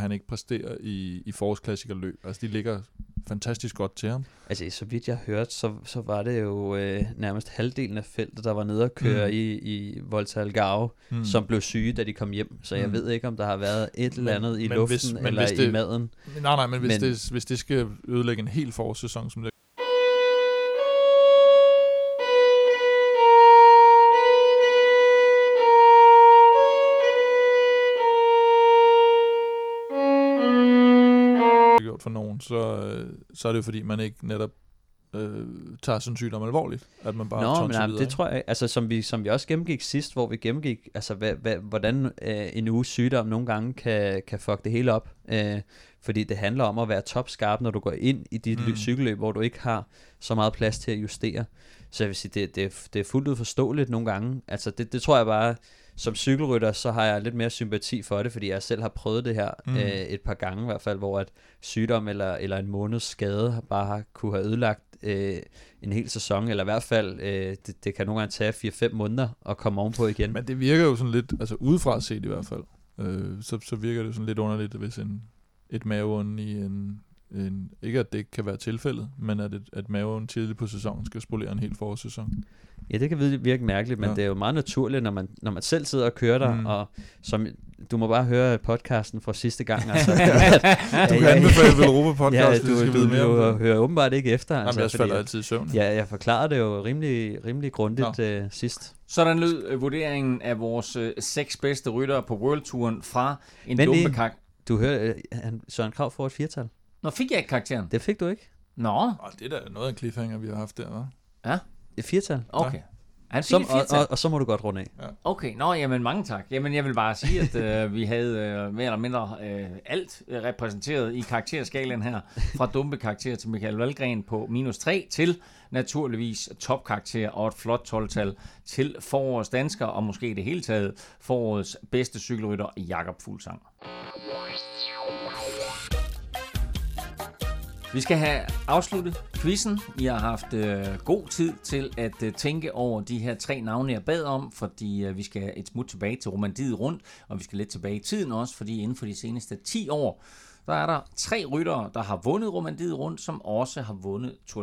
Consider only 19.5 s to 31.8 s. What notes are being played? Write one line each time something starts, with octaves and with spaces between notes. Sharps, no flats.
B4
C#5
B4
B4
A#4
B4
B4
A#4
C#5
B4
A#4
C#4
B3
A#3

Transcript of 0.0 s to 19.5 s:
han ikke præsterer i, i forårsklassikerløb. Altså, de ligger fantastisk godt til ham. Altså, så vidt jeg hørte, så, så var det jo øh, nærmest halvdelen af feltet, der var nede og køre Mm. i, i Volta Algarve, Mm. som blev syge, da de kom hjem. Så jeg Mm. ved ikke, om der har været et eller Men- andet i men luften hvis- men eller hvis i det- maden. Nej, nej, men hvis, Men- det, hvis det skal ødelægge en hel forårssæson, som det